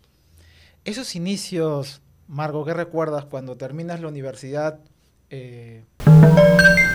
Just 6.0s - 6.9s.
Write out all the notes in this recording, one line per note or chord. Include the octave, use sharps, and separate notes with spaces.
D#3
F3
D5
G6
C7